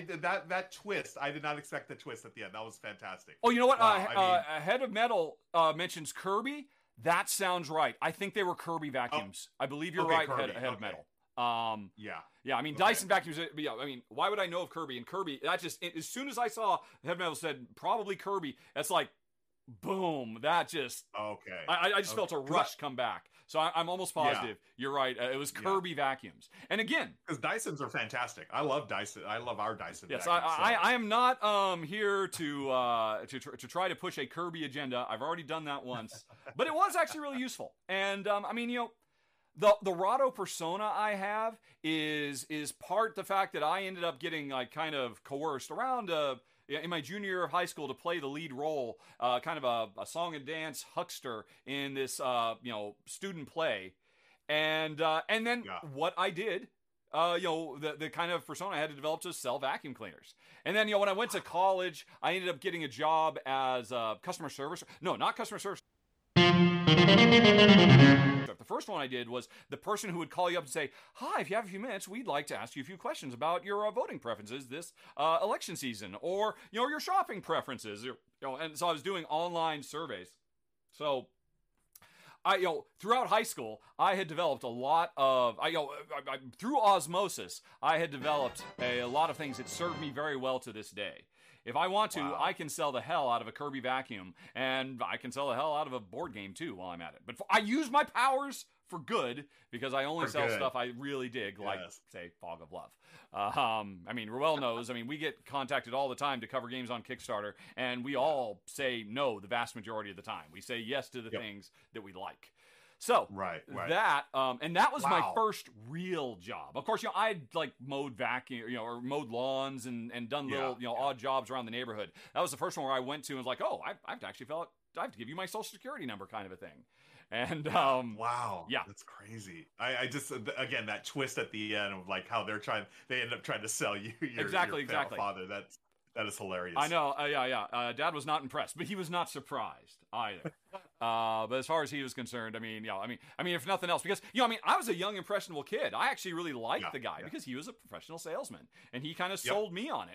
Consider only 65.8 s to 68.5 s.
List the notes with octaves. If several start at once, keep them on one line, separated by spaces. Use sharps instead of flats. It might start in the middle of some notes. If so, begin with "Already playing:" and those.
F3
D#3
F3
G3
A#3
A#3
G#3
G#3
G3
F3
C3
C#3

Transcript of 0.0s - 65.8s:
did that that twist. I did not expect the twist at the end. That was fantastic. oh, you know what? Wow, uh, I uh, Head of Metal uh, mentions Kirby. That sounds right. I think they were Kirby vacuums. I believe you're Oh. Okay, right, Kirby, Head, Head of. Metal. Um, Yeah. Yeah, I mean Okay. Dyson vacuums. Yeah, I mean, why would I know of Kirby? And Kirby, that just as soon as I saw Head of Metal said probably Kirby, that's like, boom. That just Okay. I, I- just felt a rush come back. So I, I'm almost positive you're right. Uh, it was Yeah. Kirby vacuums. And again, Because Dysons are fantastic. I love Dyson. I love our Dyson. yes, I, so- I, I am not um here to uh to tr- to try to push a Kirby agenda. I've already done that once, but it was actually really useful. And um, I mean, you know. The, the Rahdo persona I have is is part the fact that I ended up getting like kind of coerced around uh, in my junior year of high school to play the lead role, uh, kind of a, a song and dance huckster in this uh, you know student play, and uh, and then Yeah. what I did, uh, you know, the the kind of persona I had to develop to sell vacuum cleaners, and then you know when I went to college, I ended up getting a job as a customer service. No, not customer service.